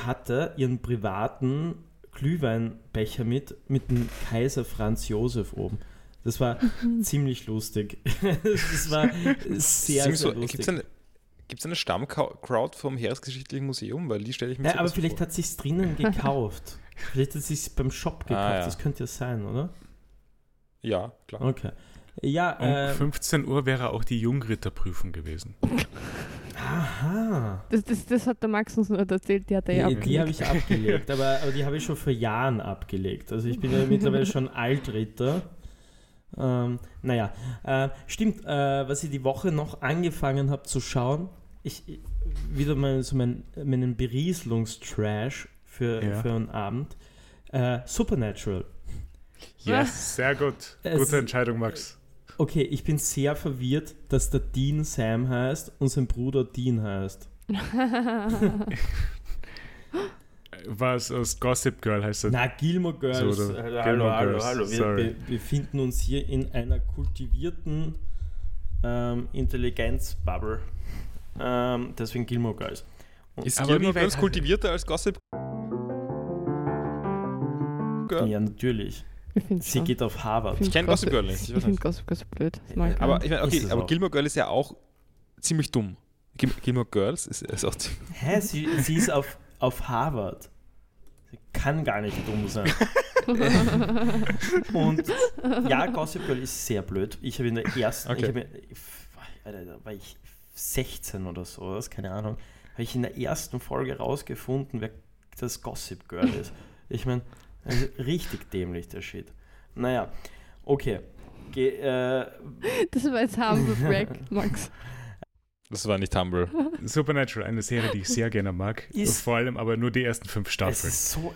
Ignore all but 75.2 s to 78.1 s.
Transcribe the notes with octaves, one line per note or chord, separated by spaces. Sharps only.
C2
A3
B2
C4
D2
F3
D3
D2
D2
G3
C3
D3
D3
A3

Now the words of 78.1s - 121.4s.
Girl? Ja, natürlich. Ich finde Sie geht auf Harvard. Ich kenn Gossip Girl nicht, ich Ich, finde. Gossip Girl so blöd. Aber ich meine, Ist okay, aber. Gilmore Girl ist ja auch ziemlich dumm. Gil Gilmore Girls ist, ist auch ziemlich. Hä, sie, sie ist auf, auf Harvard. Sie kann gar nicht dumm sein. Und ja, Gossip Girl ist sehr blöd. Ich habe in der ersten, Okay. ich habe, Alter, da war ich 16 oder so, das keine Ahnung, habe ich in der ersten Folge rausgefunden, wer das Gossip Girl ist. Ich meine, also richtig dämlich der Shit. Naja, okay. Ge äh, Das war jetzt Humble Break, Max. Das war nicht Humble. Supernatural, eine Serie, die ich sehr gerne mag. Ist- Vor allem aber nur die ersten fünf es Staffeln. ist so